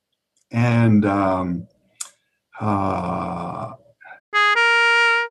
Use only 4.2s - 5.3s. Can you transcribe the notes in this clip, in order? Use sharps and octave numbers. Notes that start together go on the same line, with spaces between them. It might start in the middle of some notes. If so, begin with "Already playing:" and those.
G#4
A#4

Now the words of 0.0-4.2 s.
And um, uh,